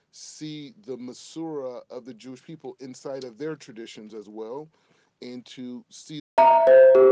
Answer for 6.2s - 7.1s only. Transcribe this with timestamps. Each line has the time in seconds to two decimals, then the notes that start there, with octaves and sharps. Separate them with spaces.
6.38 E5 A#5
6.67 C5
6.95 G4